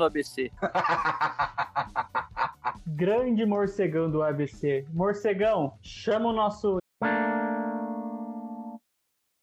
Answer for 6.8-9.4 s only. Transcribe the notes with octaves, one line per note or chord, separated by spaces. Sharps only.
A3 A#3 D4